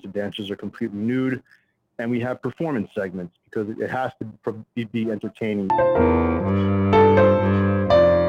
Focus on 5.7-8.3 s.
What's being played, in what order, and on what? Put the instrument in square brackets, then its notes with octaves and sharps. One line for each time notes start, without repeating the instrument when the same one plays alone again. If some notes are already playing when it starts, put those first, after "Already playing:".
Already playing: [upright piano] A5
C5
[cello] E2 [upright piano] A#4
[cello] G2
[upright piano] A4
C5
[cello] G2
[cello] F2 [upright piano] D5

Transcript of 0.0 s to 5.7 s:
The dancers are completely nude, and we have performance segments because it has to be entertaining.